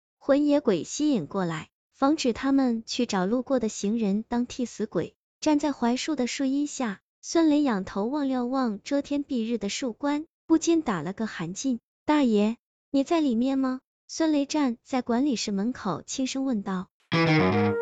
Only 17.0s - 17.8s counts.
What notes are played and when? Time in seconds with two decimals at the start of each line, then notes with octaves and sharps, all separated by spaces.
17.13 E3 B4
17.27 D#3
17.33 A#4
17.39 F#2
17.52 G#2 A#4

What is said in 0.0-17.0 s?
魂野鬼吸引过来，防止他们去找路过的行人当替死鬼。站在槐树的树荫下，孙雷仰头望了望遮天蔽日的树冠，不禁打了个寒噤。大爷，你在里面吗？孙雷站在管理室门口，轻声问道。